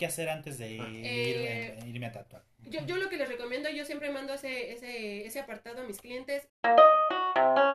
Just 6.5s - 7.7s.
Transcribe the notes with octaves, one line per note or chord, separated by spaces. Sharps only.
A#3
D#5
F#4
C3
C#4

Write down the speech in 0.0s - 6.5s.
hacer antes de Ah. irme, irme a tatuar? Yo, yo lo que les recomiendo, yo siempre mando ese, ese, ese apartado a mis clientes